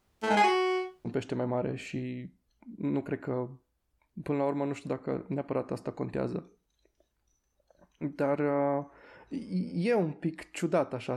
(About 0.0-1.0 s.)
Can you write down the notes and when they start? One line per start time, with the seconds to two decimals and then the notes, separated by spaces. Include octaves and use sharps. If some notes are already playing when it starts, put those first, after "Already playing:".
0.23 A3
0.30 G#3
0.37 G#4
0.44 F#4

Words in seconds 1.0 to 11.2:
un pește mai mare și nu cred că Până la urmă nu știu dacă neapărat asta contează. Dar uh, e un pic ciudat așa